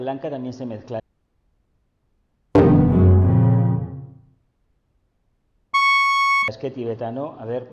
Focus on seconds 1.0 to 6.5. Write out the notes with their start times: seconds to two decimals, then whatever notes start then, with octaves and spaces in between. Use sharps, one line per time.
2.55 F1 G2 D#3 B3
2.89 F#2 F#3 G#3
3.21 F2 A#2 C#3
5.74 C#6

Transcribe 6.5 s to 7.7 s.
Es que tibetano, a ver,